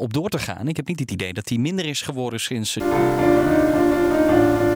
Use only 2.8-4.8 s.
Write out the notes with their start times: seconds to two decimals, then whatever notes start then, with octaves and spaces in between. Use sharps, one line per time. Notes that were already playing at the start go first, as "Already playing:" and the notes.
Already playing: G3 D4 F4
2.91 C2 F4 A4
3.18 D#2 D4 F4
3.37 D4
3.46 D3 D#4
3.73 D#2 D4 F4
3.92 D4 F4
4.01 D#2
4.10 D#4
4.28 A1 D4 F4
4.56 D4 F4